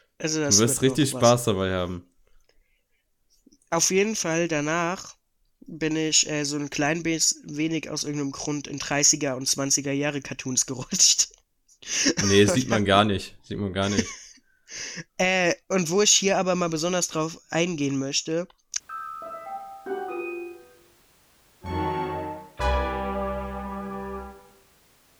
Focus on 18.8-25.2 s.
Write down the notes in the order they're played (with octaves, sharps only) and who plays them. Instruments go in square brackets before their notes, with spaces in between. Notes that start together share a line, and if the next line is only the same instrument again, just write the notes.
[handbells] D#6 E6 G6
[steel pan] E5
[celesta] G5
[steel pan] F#4 G4 F#5 [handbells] G6
[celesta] F4 B4 D#7 [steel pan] D#6
[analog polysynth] F2 C#6 [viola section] D#3 F#3 [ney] A5
[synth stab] C2 B4 G#5 [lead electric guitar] G3 D5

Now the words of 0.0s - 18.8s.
Also du das wirst wird richtig. Spaß dabei haben. Auf jeden Fall danach bin ich äh, so ein klein wenig aus irgendeinem Grund in 30er und 20er Jahre Cartoons gerutscht. Nee, sieht man gar nicht. Sieht man gar nicht. Äh, und wo ich hier aber mal besonders drauf eingehen möchte,